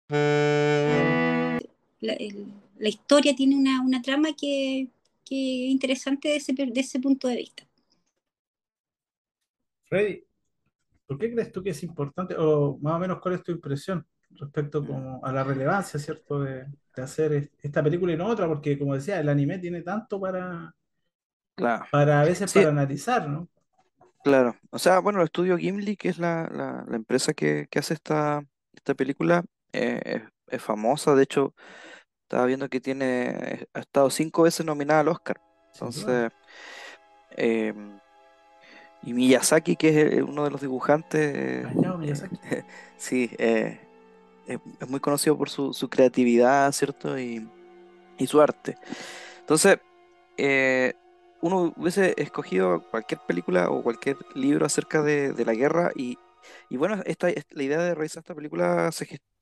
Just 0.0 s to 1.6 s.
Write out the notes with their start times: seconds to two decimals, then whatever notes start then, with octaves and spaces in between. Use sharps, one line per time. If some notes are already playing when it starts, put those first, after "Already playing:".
0.12 D3
0.87 E3 B3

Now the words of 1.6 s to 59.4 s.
La, historia tiene una, una trama que, que es interesante de ese, de ese punto de vista. Freddy, ¿por qué crees tú que es importante, o más o menos cuál es tu impresión respecto como a la relevancia, ¿cierto?, de, hacer esta película y no otra, porque como decía, el anime tiene tanto para, para a veces para analizar, ¿no? Claro, o sea, bueno, el estudio Gimli, que es la, empresa que, hace esta, esta película, eh, es, famosa, de hecho, estaba viendo que tiene, ha estado cinco veces nominada al Oscar, entonces... Eh, y Miyazaki, que es uno de los dibujantes. Eh, sí, eh, es, muy conocido por su, creatividad, ¿cierto? Y, su arte. Entonces, eh, uno hubiese escogido cualquier película o cualquier libro acerca de, la guerra y, bueno, esta, la idea de realizar esta película se,